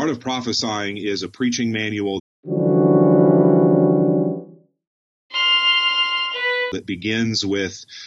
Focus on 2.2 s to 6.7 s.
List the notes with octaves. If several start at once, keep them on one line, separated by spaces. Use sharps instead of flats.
D3 E3 F3 G3 C#4 F#4
C6 F6
B4